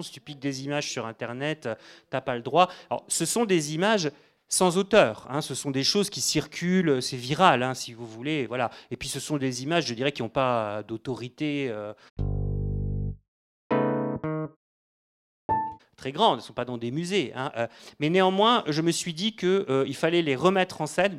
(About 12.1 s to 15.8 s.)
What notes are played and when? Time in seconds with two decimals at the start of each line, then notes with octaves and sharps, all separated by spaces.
12.19 G1
13.71 C#3 A3 B3 D#4 B4
14.24 D#3
15.49 A5